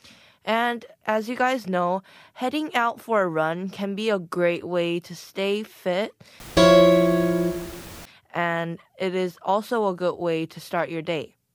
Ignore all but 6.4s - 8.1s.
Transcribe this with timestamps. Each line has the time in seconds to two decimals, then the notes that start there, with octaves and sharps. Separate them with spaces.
6.57 F3 E4 C#5